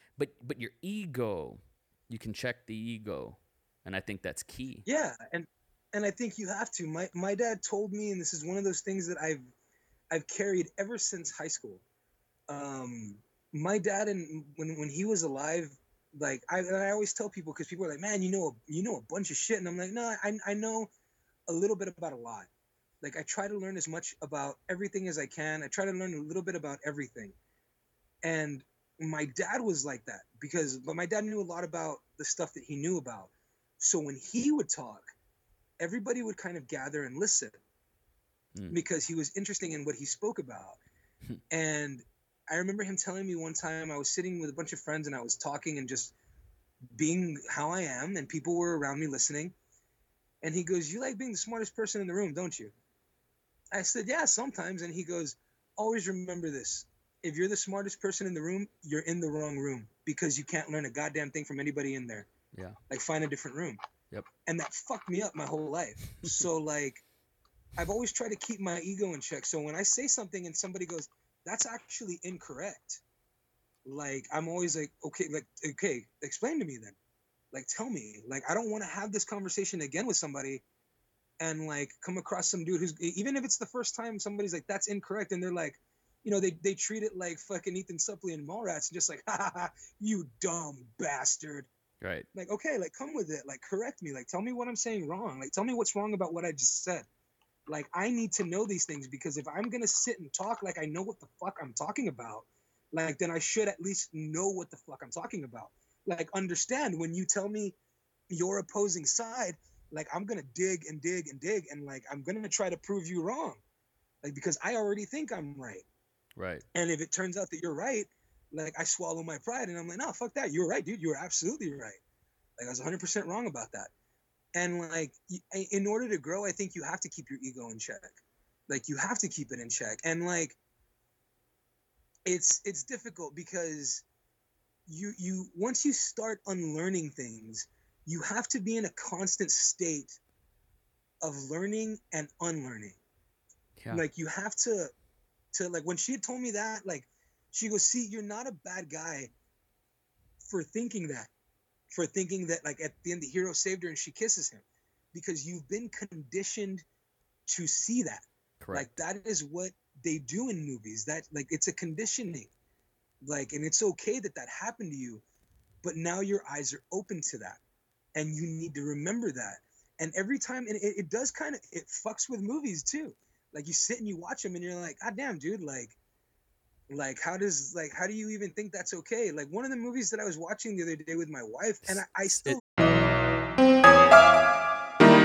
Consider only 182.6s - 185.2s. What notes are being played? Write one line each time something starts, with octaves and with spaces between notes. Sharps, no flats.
B1 E3 D#5
C4
E2 C#5 G#5 D#6 G#6
E5 F5 G#5 D6 F6
D6
D#3 G3 A#3 D#4 E4